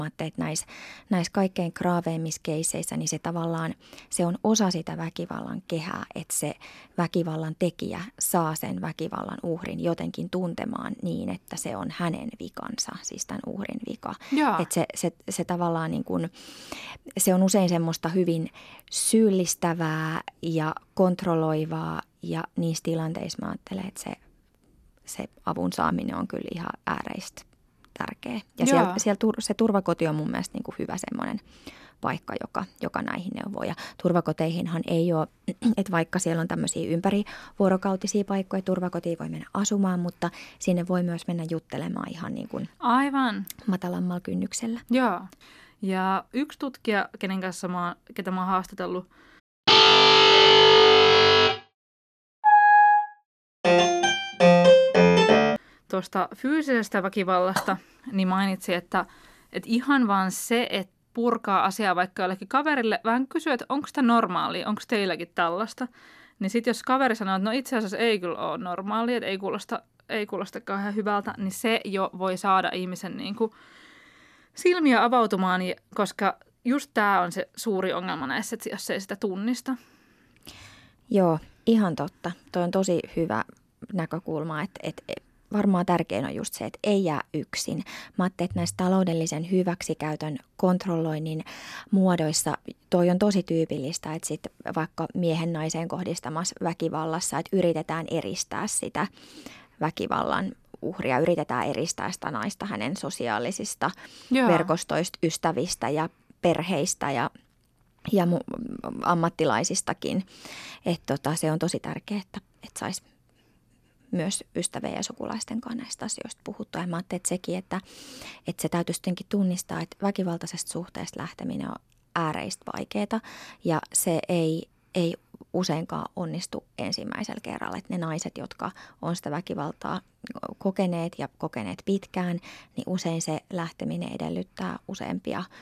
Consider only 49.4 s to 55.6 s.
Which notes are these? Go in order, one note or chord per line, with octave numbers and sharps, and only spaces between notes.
G4 A4
G#5
F3
F4
G5
F3
C5
F2
A4
D2